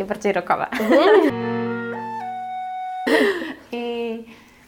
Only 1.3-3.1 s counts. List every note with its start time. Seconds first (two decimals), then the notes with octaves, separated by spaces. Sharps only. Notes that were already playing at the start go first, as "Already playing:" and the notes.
Already playing: A#2 F#3 A#3
1.40 A4
1.66 A#4
1.94 A5
2.20 F#5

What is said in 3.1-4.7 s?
I,